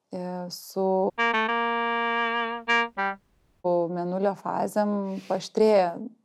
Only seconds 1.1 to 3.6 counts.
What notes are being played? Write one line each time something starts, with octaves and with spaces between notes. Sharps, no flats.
A#3
A3
A#3
A#3
G3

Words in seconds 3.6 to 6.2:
menulio fazėm paštrėja